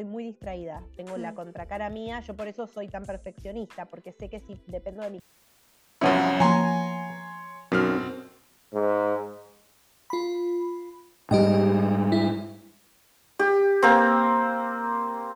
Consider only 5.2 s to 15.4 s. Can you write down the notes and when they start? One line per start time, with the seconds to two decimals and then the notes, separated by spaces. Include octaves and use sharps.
6.01 C2 F#2 F3 B3 C#4 E4 C#5
6.40 F3 A#3 C#5 G#5 A#5 C6
7.72 B1 F#2 B2 C4 F6
8.74 G#2
10.10 F4 B5
11.31 G#2 G3 G4 D#5 G5
12.12 E4
13.39 G4
13.82 A#3 C4